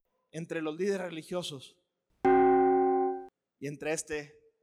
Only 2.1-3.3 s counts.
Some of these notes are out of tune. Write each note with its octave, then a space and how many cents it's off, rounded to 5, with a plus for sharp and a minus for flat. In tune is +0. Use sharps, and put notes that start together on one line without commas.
C#4 -40 F#4 +0 G5 +0